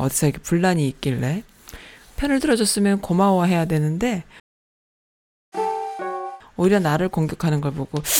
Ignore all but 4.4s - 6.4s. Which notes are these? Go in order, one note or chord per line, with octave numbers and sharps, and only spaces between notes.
G4 A4 G5
F#4 C#5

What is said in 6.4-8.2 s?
오히려 나를 공격하는 걸 보고